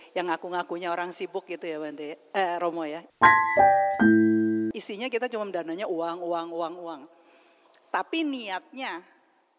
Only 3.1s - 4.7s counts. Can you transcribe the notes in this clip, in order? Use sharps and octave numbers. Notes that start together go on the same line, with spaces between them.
A5 C6 G#6 A#6 B6
D5 G5
A2 G6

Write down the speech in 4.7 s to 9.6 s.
Isinya kita cuma dananya uang, uang, uang, uang. Tapi niatnya